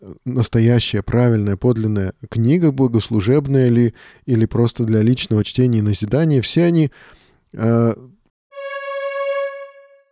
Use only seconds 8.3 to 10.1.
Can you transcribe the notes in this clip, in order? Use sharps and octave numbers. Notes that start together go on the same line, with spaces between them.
C#5
C#5